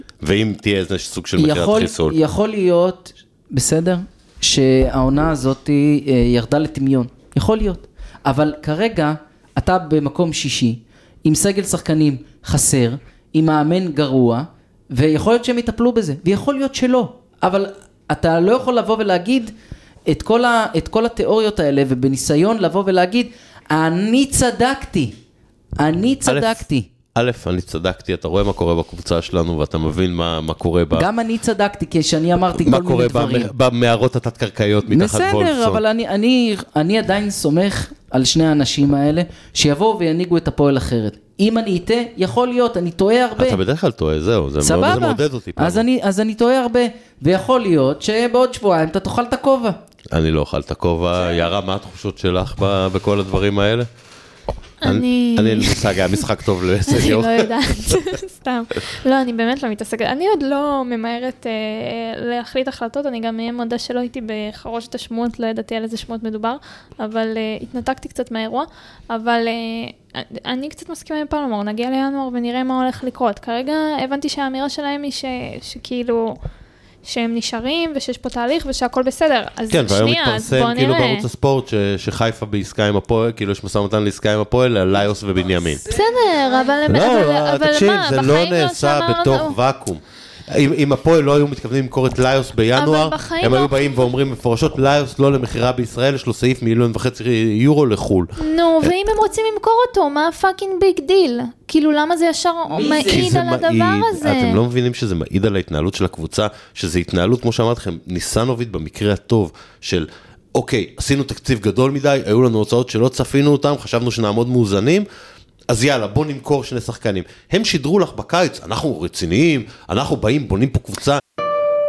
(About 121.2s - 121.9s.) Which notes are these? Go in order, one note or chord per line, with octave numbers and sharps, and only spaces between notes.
D5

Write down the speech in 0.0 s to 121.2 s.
ואם תהיה איזה סוג של מכירת חיסול. יכול להיות, בסדר, שהעונה הזאת אה, ירדה לטמיון. יכול להיות. אבל כרגע אתה במקום שישי, עם סגל שחקנים חסר, עם מאמן גרוע, ויכול להיות שהם יטפלו בזה, ויכול להיות שלא. אבל אתה לא יכול לבוא ולהגיד את כל, ה, את כל התיאוריות האלה, ובניסיון לבוא ולהגיד, אני צדקתי. אני צדקתי. א', אני צדקתי, אתה רואה מה קורה בקבוצה שלנו ואתה מבין מה, מה קורה בה. גם אני צדקתי, כשאני אמרתי כל מיני דברים. מה קורה במערות התת-קרקעיות מתחת וולפסון. בסדר, אבל אני, אני, אני עדיין סומך על שני האנשים האלה, שיבואו וינהיגו את הפועל אחרת. אם אני אטעה, יכול להיות, אני טועה הרבה. אתה בדרך כלל טועה, זהו, זה, סבבה. זה מעודד אותי. אז אני, אז אני טועה הרבה, ויכול להיות שבעוד שבועיים אתה תאכל את הכובע. אני לא אוכל את הכובע. יערה, מה התחושות שלך בכל הדברים האלה? אני... אני אין לי מושג, היה משחק טוב לסגר. אני לא יודעת, סתם. לא, אני באמת לא מתעסקת. אני עוד לא ממהרת אה, להחליט החלטות, אני גם אהיה מודה שלא הייתי בחרושת השמועות, לא ידעתי על איזה שמועות מדובר, אבל אה, התנתקתי קצת מהאירוע. אבל אה, אני קצת מסכימה עם פלמור, נגיע לינואר ונראה מה הולך לקרות. כרגע הבנתי שהאמירה שלהם היא ש, שכאילו... שהם נשארים ושיש פה תהליך ושהכול בסדר. אז כן, שנייה, אז בוא נראה. והיום מתפרסם כאילו בערוץ הספורט ש, שחיפה בעסקה עם הפועל, כאילו יש משא ומתן לעסקה עם הפועל, על ליוס ובנימין. בסדר, אבל, לא, אבל, אבל תקשיב, מה, זה לא נעשה בתוך ואקום. אם, אם הפועל לא היו מתכוונים למכור את ליוס בינואר, הם לא... היו באים ואומרים מפורשות, ליוס לא למכירה בישראל, יש לו סעיף מיליון וחצי יורו לחו"ל. נו, ואם הם רוצים למכור אותו, מה ה fucking big deal? כאילו, למה זה ישר מעיד על הדבר מעיד, הזה? אתם לא מבינים שזה מעיד על ההתנהלות של הקבוצה, שזה התנהלות, כמו שאמרתי לכם, ניסנוביט במקרה הטוב של... אוקיי, עשינו תקציב גדול מדי, היו לנו הוצאות שלא צפינו אותם, חשבנו שנעמוד מאוזנים, אז יאללה, בוא נמכור שני שחקנים. הם שידרו לך בקיץ, אנחנו רציניים, אנחנו באים, בונים פה קבוצה.